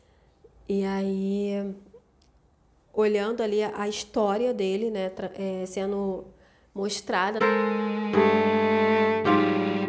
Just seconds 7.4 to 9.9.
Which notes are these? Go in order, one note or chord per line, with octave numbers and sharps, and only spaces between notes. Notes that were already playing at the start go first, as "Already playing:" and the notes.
G#3 A4 A#4 C5
G2 A3 G#4
G#2 F#3 G3 F4 G4